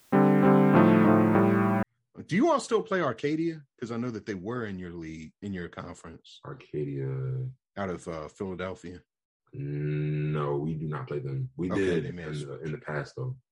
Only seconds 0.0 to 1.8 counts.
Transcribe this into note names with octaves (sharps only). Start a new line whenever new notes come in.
D3 G3 C4
D3 G3 C4
A2 F3 A3 D#4
A2 F3 A3 D#4
A2 G3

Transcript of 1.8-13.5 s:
Do you all still play Arcadia? Because I know that they were in your league, in your conference, Arcadia. out of uh, Philadelphia. No, we do not play them. We Okay, did in the, in the past, though.